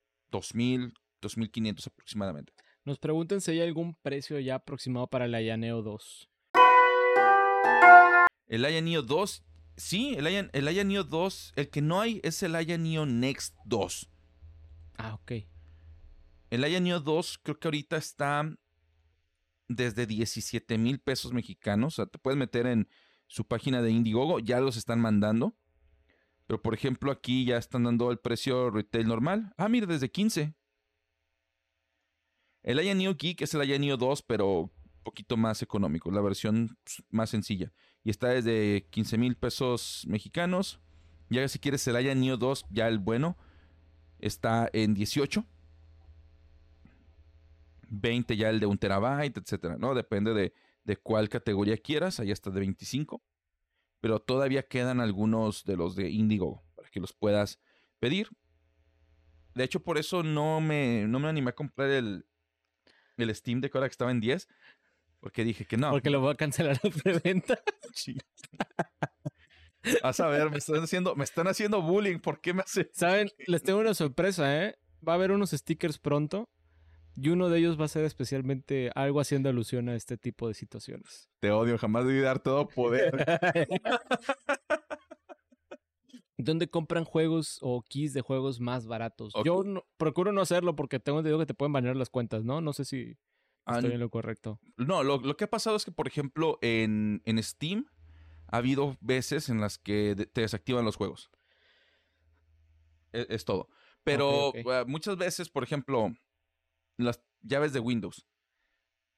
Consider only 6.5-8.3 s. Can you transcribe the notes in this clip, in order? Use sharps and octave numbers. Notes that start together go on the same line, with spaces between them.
F#4 B4
G4
G#5 A5
F4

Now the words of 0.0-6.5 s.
2.000, 2.500 aproximadamente. Nos preguntan si hay algún precio ya aproximado para el Aya Neo 2.